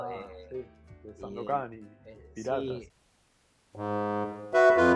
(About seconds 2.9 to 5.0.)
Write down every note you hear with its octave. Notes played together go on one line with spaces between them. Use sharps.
G#2
F#4 B4 E5
F2 F4 B4